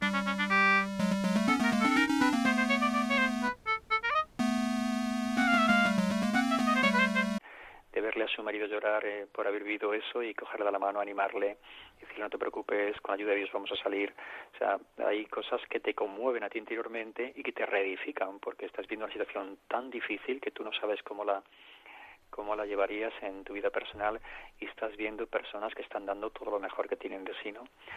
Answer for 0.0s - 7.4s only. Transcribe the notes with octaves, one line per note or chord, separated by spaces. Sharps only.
G3 D4
C#4
C#4
D4
G4
F#3 G#3
G3
F#3 G#3
G3 A3
B3 C#4 A4
A3 B3 A#4
G#3 A#3
A4
C4 D4
A4
C#4 D#4 A#4
C#4 D#4
C4 D4 B4
A#3 C4
A3 B3 C5
C5
C#5
D5
D5
C#5
C5
B4
A4
A4
A#4
D5
D#5
A3 B3
A#3 C4 F#5
F5
A3 B3 E5
G#3 A#3 F5
G3 A3
F#3 G#3
G3 A3
G#3 A#3
A#3 C4 F#5
E5
A3 B3
D#5
C5
G3 A3 C#5
B4
C5
C5